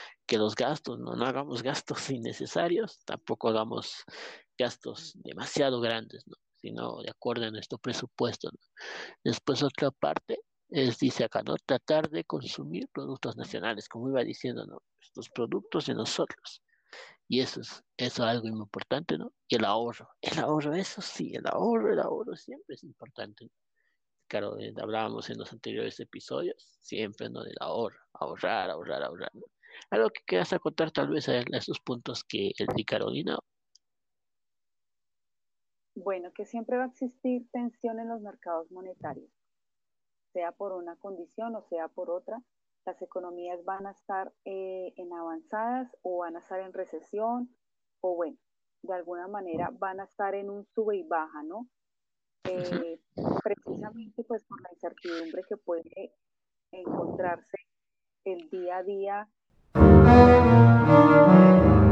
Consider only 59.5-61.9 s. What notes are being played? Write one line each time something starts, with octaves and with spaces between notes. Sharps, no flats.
G1 D#2
E2 B3
A#2 A#3
D#3 D4
E3 F#3
D#2 G#2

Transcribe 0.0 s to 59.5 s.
que los gastos, no, no hagamos gastos innecesarios, tampoco hagamos gastos demasiado grandes, ¿no? sino de acuerdo a nuestro presupuesto. Después otra parte es, dice acá, ¿no? Tratar de consumir productos nacionales, como iba diciendo, ¿no? Estos productos de nosotros. Y eso es, eso es algo muy importante, ¿no? Y el ahorro. El ahorro, eso sí, el ahorro, el ahorro siempre es importante claro, eh, hablábamos en los anteriores episodios, siempre, ¿no? Del ahorro, ahorrar, ahorrar, ahorrar, ¿no? Algo que quieras acotar tal vez a, esos puntos que el di Carolina. Bueno, que siempre va a existir tensión en los mercados monetarios, sea por una condición o sea por otra. Las economías van a estar eh, en avanzadas o van a estar en recesión o bueno, de alguna manera van a estar en un sube y baja, ¿no? Eh, precisamente pues por la incertidumbre que puede encontrarse el día a día